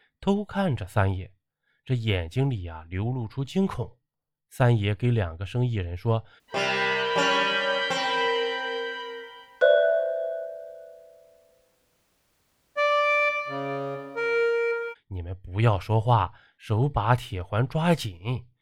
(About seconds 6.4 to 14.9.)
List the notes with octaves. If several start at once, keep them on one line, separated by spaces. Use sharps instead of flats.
C3 G3 A#4 B5 G6
G3 C#4
C4
B4 C5 D5 E5 F#6
D5
C#3
A#4